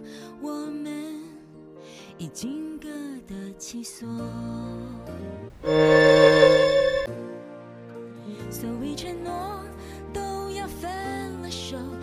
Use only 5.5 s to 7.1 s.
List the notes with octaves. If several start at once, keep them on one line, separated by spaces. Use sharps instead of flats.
D#3 C5 C#5 A6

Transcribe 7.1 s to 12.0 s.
所谓承诺，都要分了手